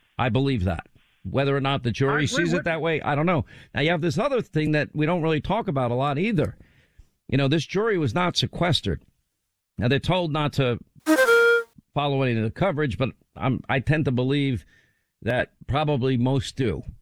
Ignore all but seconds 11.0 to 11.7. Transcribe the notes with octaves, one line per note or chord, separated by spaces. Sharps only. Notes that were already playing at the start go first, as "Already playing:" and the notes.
D#4
C5
A#4